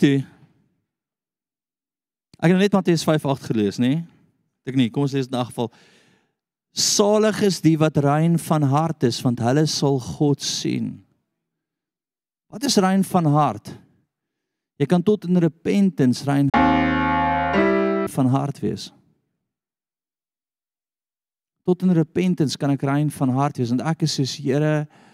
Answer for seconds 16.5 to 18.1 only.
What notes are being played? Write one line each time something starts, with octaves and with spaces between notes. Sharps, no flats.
D#2 C4
G3 E4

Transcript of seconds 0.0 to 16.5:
toe. Ek het nou net Matteus 5:8 gelees, nê? Nee? Ek nie. Kom ons lees in 'n geval. Salig is die wat rein van hart is, want hulle sal God sien. Wat is rein van hart? Jy kan tot in repentance rein